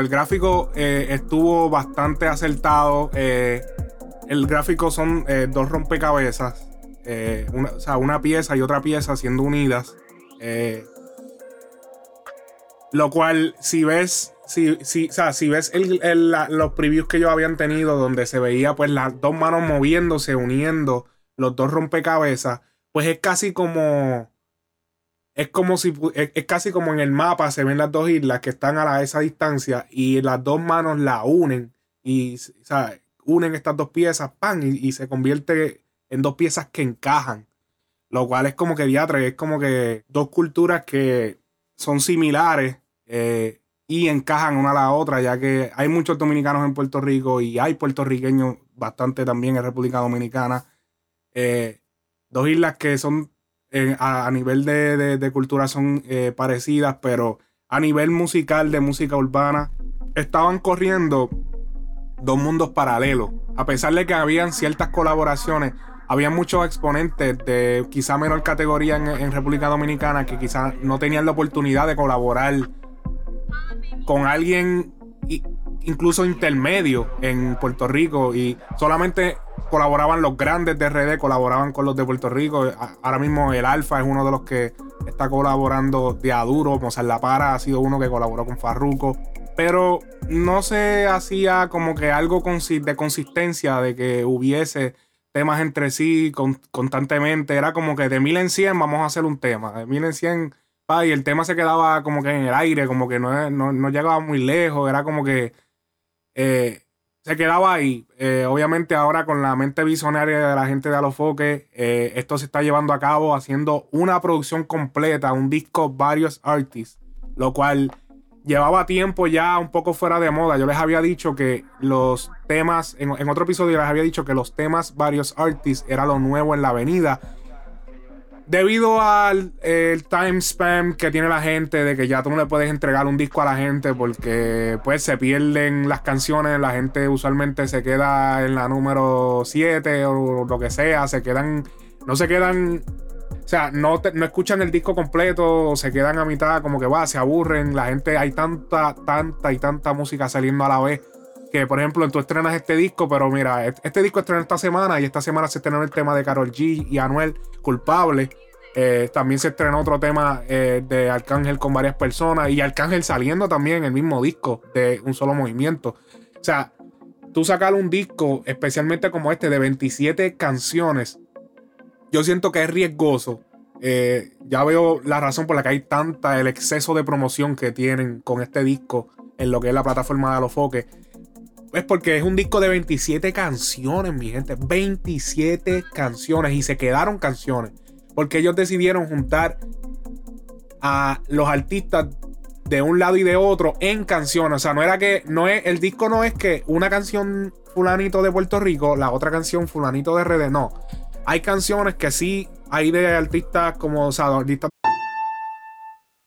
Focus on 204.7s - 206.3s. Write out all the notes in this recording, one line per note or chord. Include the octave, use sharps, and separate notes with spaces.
A5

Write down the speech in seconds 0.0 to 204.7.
el gráfico eh, estuvo bastante acertado. Eh, el gráfico son eh, dos rompecabezas, una, o sea, una pieza y otra pieza siendo unidas. Lo cual, si ves, si, si, o sea, si ves los previews que ellos habían tenido, donde se veía pues las dos manos moviéndose, uniendo los dos rompecabezas, pues es casi como es como si es, casi como en el mapa se ven las dos islas que están a, esa distancia y las dos manos la unen y unen estas dos piezas y, se convierte en dos piezas que encajan. Lo cual es como que diatre es como que dos culturas que son similares eh, y encajan una a la otra ya que hay muchos dominicanos en Puerto Rico y hay puertorriqueños bastante también en República Dominicana eh, dos islas que son a, nivel de, cultura son eh, parecidas, pero a nivel musical, de música urbana, estaban corriendo dos mundos paralelos. A pesar de que habían ciertas colaboraciones, había muchos exponentes de quizá menor categoría en, República Dominicana que quizá no tenían la oportunidad de colaborar con alguien incluso intermedio en Puerto Rico y solamente colaboraban los grandes de RD, colaboraban con los de Puerto Rico. Ahora mismo el Alfa es uno de los que está colaborando de Aduro. Mozart La Para ha sido uno que colaboró con Farruko. Pero no se hacía como que algo de consistencia de que hubiese temas entre sí constantemente. Era como que de mil en cien vamos a hacer un tema. De mil en cien, y el tema se quedaba como que en el aire, como que no, no, llegaba muy lejos. Era como que. Eh, se quedaba ahí. Eh, obviamente ahora con la mente visionaria de la gente de Alofoque, eh, esto se está llevando a cabo haciendo una producción completa, un disco, varios artists, lo cual llevaba tiempo ya un poco fuera de moda. Yo les había dicho que los temas, en, en otro episodio les había dicho que los temas, varios artists, era lo nuevo en la avenida debido al el time spam que tiene la gente de que ya tú no le puedes entregar un disco a la gente porque pues se pierden las canciones, la gente usualmente se queda en la número 7 o lo que sea, se quedan no se quedan sea, no, no escuchan el disco completo, se quedan a mitad, como que va, se aburren. La gente, hay tanta, tanta y tanta música saliendo a la vez. Que, por ejemplo, tú estrenas este disco, pero mira, este disco estrena esta semana y esta semana se estrenó el tema de Carol G y Anuel, Culpable. Eh, también se estrenó otro tema eh, de Arcángel con varias personas y Arcángel saliendo también en el mismo disco de un solo movimiento. O sea, tú sacar un disco, especialmente como este, de 27 canciones, yo siento que es riesgoso. Eh, ya veo la razón por la que hay tanta, el exceso de promoción que tienen con este disco en lo que es la plataforma de Alofoque. Es porque es un disco de 27 canciones, mi gente. 27 canciones y se quedaron canciones. Porque ellos decidieron juntar a los artistas de un lado y de otro en canciones. O sea, no era que. No es, el disco no es que una canción fulanito de Puerto Rico, la otra canción fulanito de RD. No. Hay canciones que sí hay de artistas como, o sea, artistas